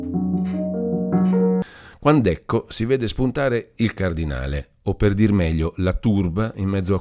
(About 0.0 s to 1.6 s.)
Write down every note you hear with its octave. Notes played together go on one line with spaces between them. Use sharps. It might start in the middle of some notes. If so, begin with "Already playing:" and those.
Already playing: F2 D3
F#3
F#3
D#4
A#3
F#3
F#3
A#4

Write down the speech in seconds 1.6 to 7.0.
Quand'ecco si vede spuntare il cardinale, o per dir meglio la turba in mezzo a